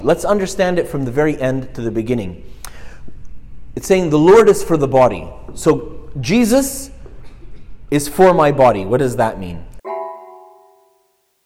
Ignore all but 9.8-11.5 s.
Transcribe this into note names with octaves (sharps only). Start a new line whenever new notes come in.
F#4 G4 E5 F#5 G#5 B5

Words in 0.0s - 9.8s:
Let's understand it from the very end to the beginning. It's saying the Lord is for the body. So Jesus is for my body. What does that mean?